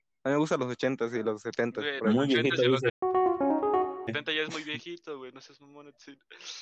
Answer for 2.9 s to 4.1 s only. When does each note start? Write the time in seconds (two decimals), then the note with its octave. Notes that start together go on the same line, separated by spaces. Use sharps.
3.02 F#4
3.14 F#4
3.26 F4
3.41 C#4
3.50 D#4
3.63 G#4
3.74 F#4